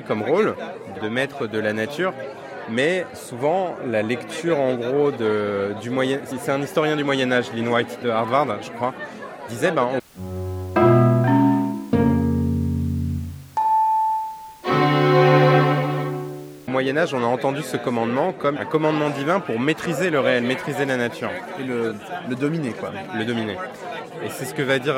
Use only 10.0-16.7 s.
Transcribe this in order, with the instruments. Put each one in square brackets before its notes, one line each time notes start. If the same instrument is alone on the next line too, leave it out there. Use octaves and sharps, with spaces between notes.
[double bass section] F#2
[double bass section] B2 [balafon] G#3 F4 D#5 [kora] E4
[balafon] G#3 C#4
[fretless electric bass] F2 C#3 A#3
[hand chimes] A5
[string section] D3 C4 F#4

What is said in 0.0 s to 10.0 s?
comme rôle, de maître de la nature. Mais souvent, la lecture, en gros, de, du Moyen... C'est un historien du Moyen Âge, Lynn White de Harvard, je crois, disait, ben, au